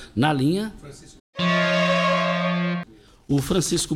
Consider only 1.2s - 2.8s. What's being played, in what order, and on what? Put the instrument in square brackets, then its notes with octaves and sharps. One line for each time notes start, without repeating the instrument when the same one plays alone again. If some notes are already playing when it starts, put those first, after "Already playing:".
[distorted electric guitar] F3 [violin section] C#5 D#5 E5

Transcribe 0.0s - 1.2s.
Na linha.